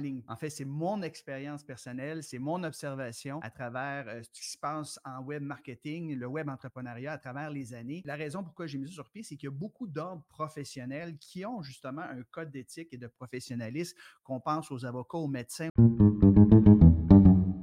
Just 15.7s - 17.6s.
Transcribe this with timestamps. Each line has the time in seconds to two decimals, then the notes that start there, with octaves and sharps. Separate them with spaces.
15.78 A#2
16.00 G#2
16.22 G2
16.36 G#2
16.52 A2
16.66 G#2
16.81 E2
17.10 G2
17.25 F#2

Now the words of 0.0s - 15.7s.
ligne. En fait, c'est mon expérience personnelle, c'est mon observation à travers euh, ce qui se passe en web marketing, le web entrepreneuriat à travers les années. La raison pourquoi j'ai mis ça sur pied, c'est qu'il y a beaucoup d'ordres professionnels qui ont justement un code d'éthique et de professionnalisme, qu'on pense aux avocats, aux médecins,